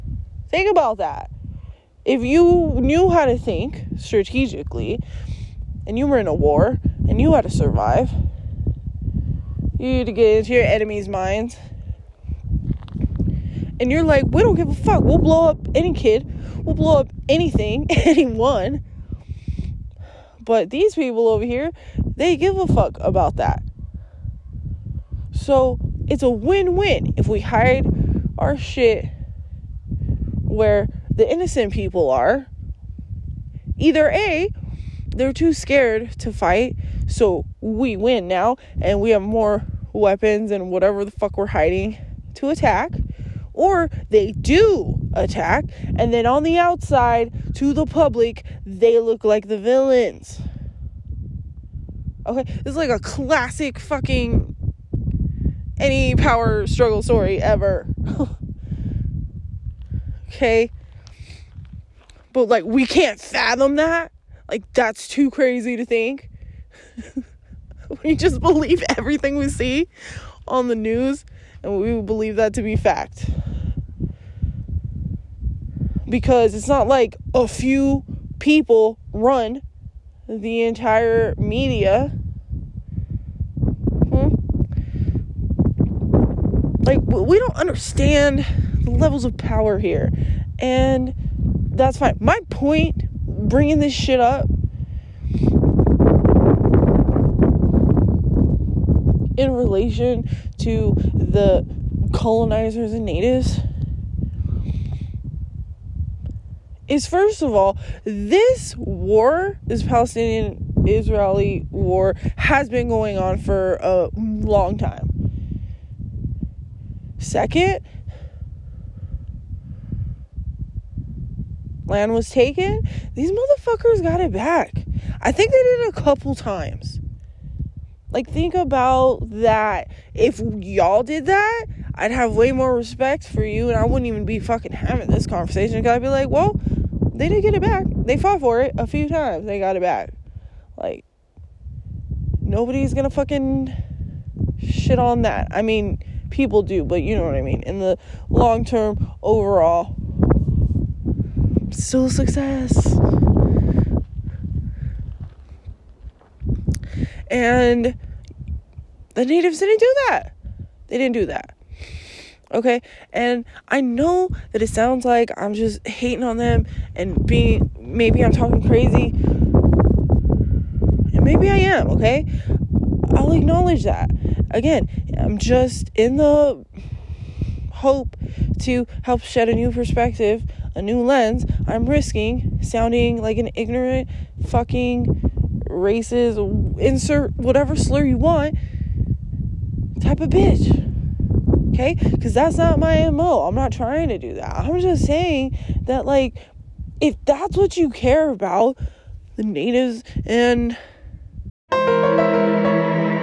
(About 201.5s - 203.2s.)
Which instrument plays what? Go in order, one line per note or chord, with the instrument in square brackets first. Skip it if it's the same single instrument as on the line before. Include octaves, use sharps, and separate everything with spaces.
[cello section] E3 G#3 E4 [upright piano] C5
[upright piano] A#4
C#5
E5
A#4
C#5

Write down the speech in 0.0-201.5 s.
Think about that if you knew how to think strategically and you were in a war and you had to survive, you had to get into your enemy's minds. And you're like, we don't give a fuck. We'll blow up any kid. We'll blow up anything, anyone. But these people over here, they give a fuck about that. So it's a win win if we hide our shit where the innocent people are. Either A, they're too scared to fight, so we win now, and we have more weapons and whatever the fuck we're hiding to attack. Or they do attack, and then on the outside, to the public, they look like the villains. Okay, this is like a classic fucking any power struggle story ever. okay? But like we can't fathom that. Like that's too crazy to think. we just believe everything we see on the news and we believe that to be fact. Because it's not like a few people run the entire media. Hmm? Like we don't understand the levels of power here and that's fine. My point bringing this shit up in relation to the colonizers and natives is first of all this war this palestinian israeli war has been going on for a long time Second, land was taken. These motherfuckers got it back. I think they did it a couple times. Like, think about that. If y'all did that, I'd have way more respect for you, and I wouldn't even be fucking having this conversation. Cause I'd be like, well, they did get it back. They fought for it a few times. They got it back. Like, nobody's gonna fucking shit on that. I mean, people do, but you know what I mean. In the long term, overall, still success. And the natives didn't do that. They didn't do that. Okay? And I know that it sounds like I'm just hating on them and being maybe I'm talking crazy. And maybe I am, okay? I'll acknowledge that. Again, I'm just in the hope to help shed a new perspective, a new lens. I'm risking sounding like an ignorant fucking racist, insert whatever slur you want type of bitch. Okay? Because that's not my MO. I'm not trying to do that. I'm just saying that, like, if that's what you care about, the natives and